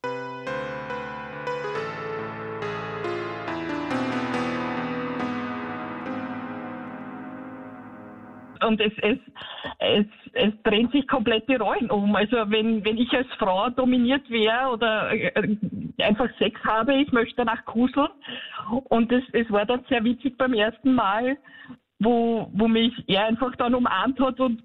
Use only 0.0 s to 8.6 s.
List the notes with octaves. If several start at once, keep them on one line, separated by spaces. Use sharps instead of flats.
C3 B4
D2 C5
D2 B4
D2
B4
G#4
A1 A4
A2
A1 G#4
A1 F4
E2 E4
D4
B2 C4
B3
E2 B3
E2
G#2 B3
A1
G#2 C4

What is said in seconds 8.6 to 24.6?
und es, es, es, es drehen sich komplett die Rollen um. Also wenn, wenn ich als Frau dominiert wäre oder äh, einfach Sex habe, ich möchte danach kuseln. Und es, es war dann sehr witzig beim ersten Mal, wo, wo mich er einfach dann umarmt hat und